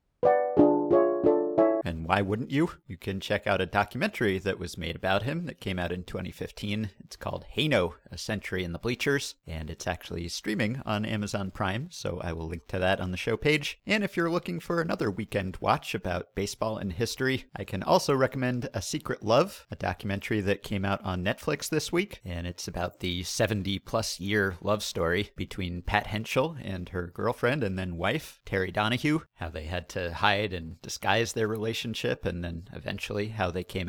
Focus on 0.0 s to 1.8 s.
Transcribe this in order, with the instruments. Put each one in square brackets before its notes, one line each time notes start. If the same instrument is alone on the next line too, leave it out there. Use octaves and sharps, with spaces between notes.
[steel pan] B4 D5 F#5
D4 F4 G#4
F4 G#4 C#5 E5
D4 F4 A4 D5
E4 A4 C#5 E5 G#5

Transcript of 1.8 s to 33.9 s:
and why wouldn't you, you can check out a documentary that was made about him that came out in 2015. It's called Haino, A Century in the Bleachers, and it's actually streaming on Amazon Prime, so I will link to that on the show page. And if you're looking for another weekend watch about baseball and history, I can also recommend A Secret Love, a documentary that came out on Netflix this week, and it's about the 70 plus year love story between Pat Henschel and her girlfriend and then wife, Terry Donahue, how they had to hide and disguise their relationship, and then eventually how they came